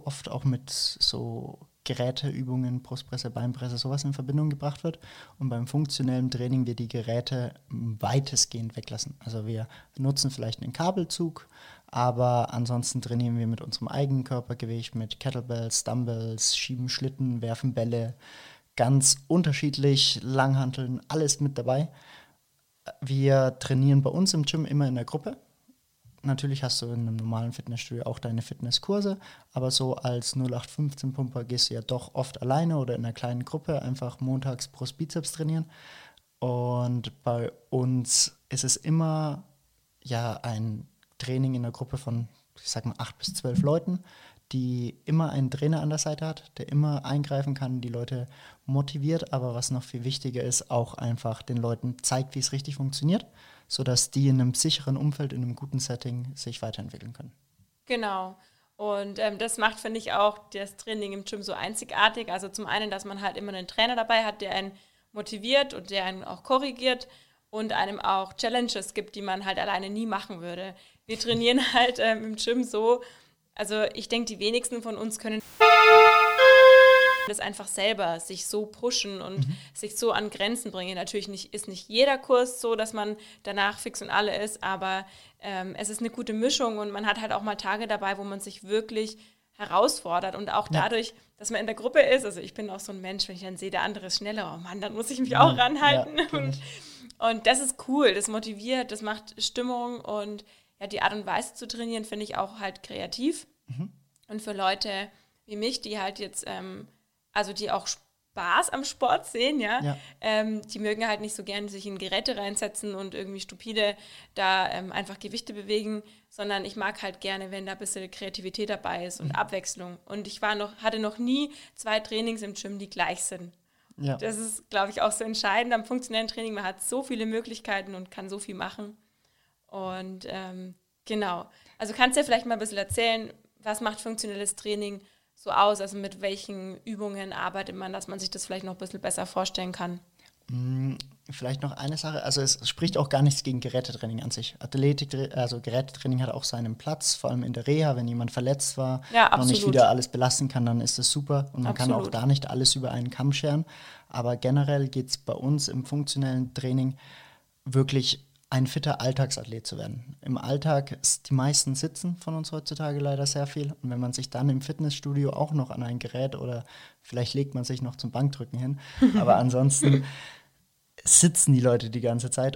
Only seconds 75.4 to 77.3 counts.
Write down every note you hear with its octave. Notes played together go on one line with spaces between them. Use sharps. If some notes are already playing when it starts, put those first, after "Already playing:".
A4 F5 D#6
C5 G#6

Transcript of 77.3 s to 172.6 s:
das einfach selber sich so pushen und mhm. sich so an Grenzen bringen. Natürlich nicht, ist nicht jeder Kurs so, dass man danach fix und alle ist, aber ähm, es ist eine gute Mischung und man hat halt auch mal Tage dabei, wo man sich wirklich herausfordert und auch ja. dadurch, dass man in der Gruppe ist. Also ich bin auch so ein Mensch, wenn ich dann sehe, der andere ist schneller, oh Mann, dann muss ich mich ja. auch ranhalten. Ja, und, und das ist cool, das motiviert, das macht Stimmung und ja, die Art und Weise zu trainieren finde ich auch halt kreativ. Mhm. Und für Leute, wie mich, die halt jetzt, ähm, also die auch Spaß am Sport sehen, ja. Ja. Ähm, die mögen halt nicht so gerne sich in Geräte reinsetzen und irgendwie stupide da ähm, einfach Gewichte bewegen, sondern ich mag halt gerne, wenn da ein bisschen Kreativität dabei ist und Abwechslung. Und ich war noch, hatte noch nie zwei Trainings im Gym, die gleich sind. Ja. Das ist, glaube ich, auch so entscheidend am funktionellen Training. Man hat so viele Möglichkeiten und kann so viel machen. Und ähm, genau. Also kannst du ja vielleicht mal ein bisschen erzählen, was macht funktionelles Training so aus? Also mit welchen Übungen arbeitet man, dass man sich das vielleicht noch ein bisschen besser vorstellen kann? Vielleicht noch eine Sache, also es spricht auch gar nichts gegen Gerätetraining an sich. Athletik, also Gerätetraining hat auch seinen Platz, vor allem in der Reha, wenn jemand verletzt war, Ja, noch nicht absolut. wieder alles belasten kann, dann ist das super und man kann auch Absolut. da nicht alles über einen Kamm scheren. Aber generell geht es bei uns im funktionellen Training wirklich ein fitter Alltagsathlet zu werden. Im Alltag ist die meisten sitzen von uns heutzutage leider sehr viel. Und wenn man sich dann im Fitnessstudio auch noch an ein Gerät oder vielleicht legt man sich noch zum Bankdrücken hin, aber ansonsten sitzen die Leute die ganze Zeit